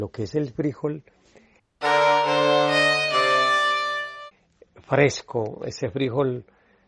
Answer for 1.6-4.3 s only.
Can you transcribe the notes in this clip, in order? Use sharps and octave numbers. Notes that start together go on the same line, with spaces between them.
D3 A#4
D3 C5
D#5
C3 D5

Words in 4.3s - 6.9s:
fresco, ese frijol,